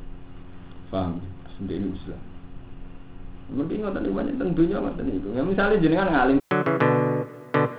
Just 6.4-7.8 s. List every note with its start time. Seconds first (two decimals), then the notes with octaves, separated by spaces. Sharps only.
6.51 D3 F#3
6.66 C#3 E3
6.80 B2 D3
7.54 B2 D3